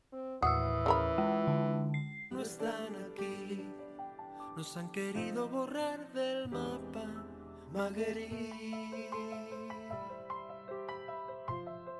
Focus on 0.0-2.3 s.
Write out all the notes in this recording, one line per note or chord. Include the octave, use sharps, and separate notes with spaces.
C4
D#2 A2 E3 F#4 D#6 E6
C#3 A#4 B5
G#3
D3
C7